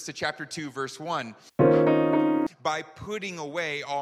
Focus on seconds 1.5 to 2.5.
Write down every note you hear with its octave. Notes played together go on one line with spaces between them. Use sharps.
D#3 A#3 C#4 F4 C5
D#4
D#4